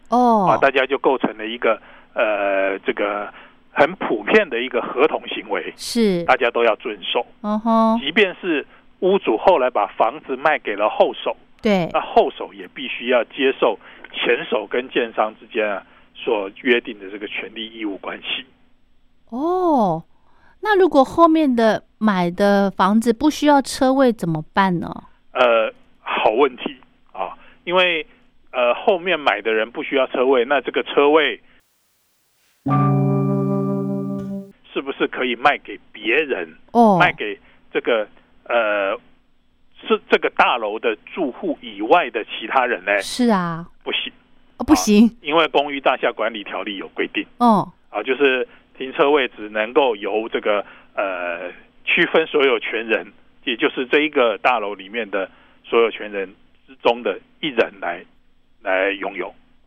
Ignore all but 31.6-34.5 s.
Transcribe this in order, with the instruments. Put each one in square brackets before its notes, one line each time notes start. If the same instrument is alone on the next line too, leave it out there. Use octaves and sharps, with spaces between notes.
[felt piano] C#3 F#5 D6 [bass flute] G3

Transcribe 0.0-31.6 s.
哦。啊，哦，大家就构成了一个呃这个很普遍的一个合同行为。是，大家都要遵守。嗯哼，即便是屋主后来把房子卖给了后手，对。那后手也必须要接受前手跟建商之间啊所约定的这个权利义务关系。哦。那如果后面的买的房子不需要车位怎么办呢？呃，好问题啊，因为呃后面买的人不需要车位，那这个车位